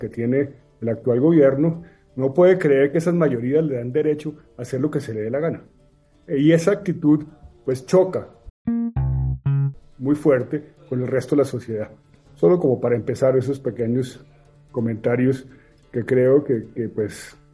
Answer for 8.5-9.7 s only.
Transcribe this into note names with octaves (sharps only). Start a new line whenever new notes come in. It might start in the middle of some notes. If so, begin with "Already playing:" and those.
A#3
C2
C#3